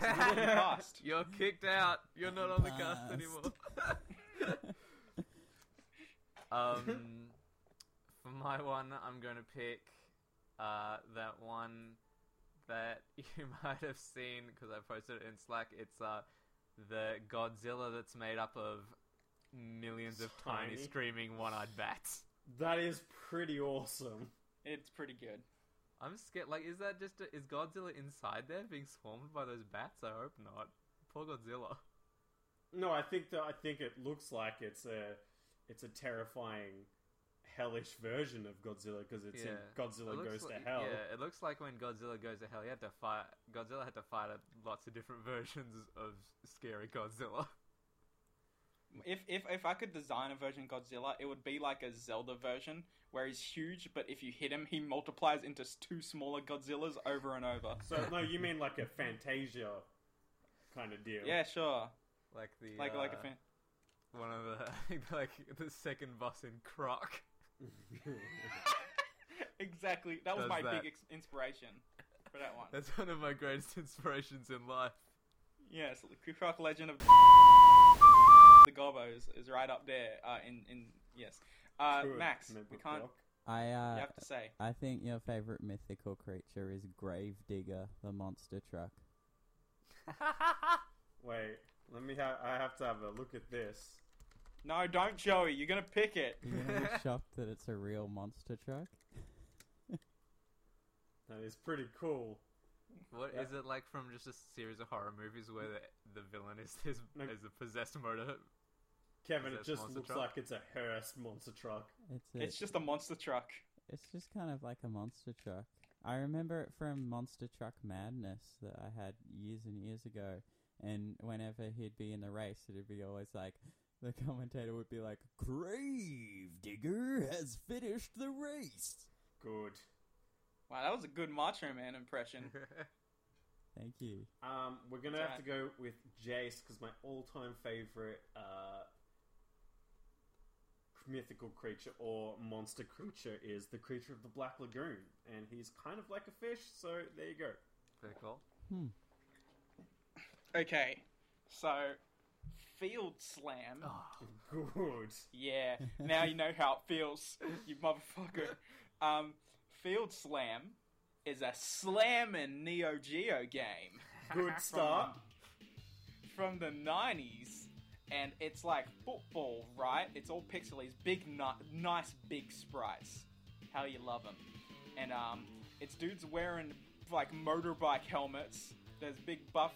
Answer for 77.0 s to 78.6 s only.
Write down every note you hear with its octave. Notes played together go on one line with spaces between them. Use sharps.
B5
D6
C6
D6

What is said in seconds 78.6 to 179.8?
the Gobos is right up there. Uh, in in yes, uh, Good. Max, we can't. rock. I You uh, have to say. I think your favorite mythical creature is Gravedigger, the monster truck. Wait, let me. Ha- I have to have a look at this. No, don't, Joey. You're gonna pick it. You're gonna be shocked that it's a real monster truck. That is pretty cool. What is Yeah. it like from just a series of horror movies where the, the villain is is, No. is a possessed motor? Kevin, Is it that just monster looks truck? like it's a hearse monster truck. It's a, It's just a monster truck. it's just kind of like a monster truck. I remember it from Monster Truck Madness that I had years and years ago. And whenever he'd be in the race, it'd be always like the commentator would be like, "Gravedigger has finished the race." Good. Wow, that was a good Macho Man impression. Thank you. Um, we're gonna That's have to go with Jace because my all-time favorite uh, mythical creature or monster creature is the creature of the Black Lagoon, and he's kind of like a fish. So there you go. Very cool. Hmm. okay, so Field Slam. Good. Yeah, now you know how it feels, you motherfucker. Um, Field Slam is a slamming Neo Geo game Good start. from the 90s, and it's like football, right? It's all pixely, big, ni- nice, big sprites. How you love them. And um, it's dudes wearing like motorbike helmets. There's big buff